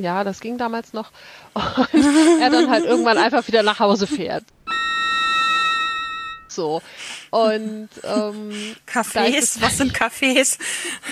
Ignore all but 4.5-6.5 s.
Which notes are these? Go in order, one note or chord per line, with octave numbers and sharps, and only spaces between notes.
E6 A#6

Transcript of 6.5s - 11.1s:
So. Und ähm, Cafés, was sind Cafés?